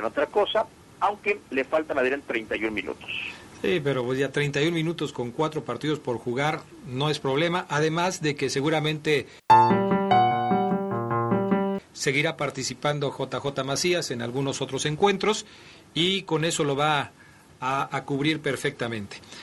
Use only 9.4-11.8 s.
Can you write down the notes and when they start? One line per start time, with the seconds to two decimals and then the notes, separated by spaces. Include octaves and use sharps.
9.50 A#2 A5
9.70 G3
9.91 G3
10.11 A#2 F#5
10.31 A#2
10.51 G3
10.71 G3
10.91 A#2
11.10 A#2
11.31 G3
11.51 G3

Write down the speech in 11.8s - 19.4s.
seguirá participando JJ Macías en algunos otros encuentros y con eso lo va a cubrir perfectamente.